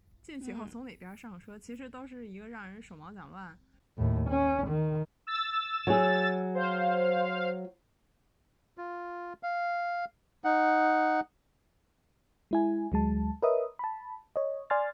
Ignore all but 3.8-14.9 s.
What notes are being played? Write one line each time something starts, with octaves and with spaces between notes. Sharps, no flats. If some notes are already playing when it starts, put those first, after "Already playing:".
D#2 A2
C#4
D#3
E6 A6
F#3 G#4
C5 F5
F4
F5
D#4 F#5
G#3 E4 G#5
D2 F#3 G#3 A5
A#4 B4 C#5 D#5 E5 D#6
A5 B5
C#5 D#5
D5 G#5 C6 F6 A6